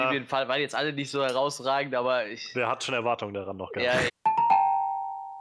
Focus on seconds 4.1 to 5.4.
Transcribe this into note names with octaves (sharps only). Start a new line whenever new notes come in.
A5
A#5
G5 A5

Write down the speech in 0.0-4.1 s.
Caribbean waren jetzt alle nicht so herausragend, aber ich. Wer hat schon Erwartungen daran noch Ja, gehabt?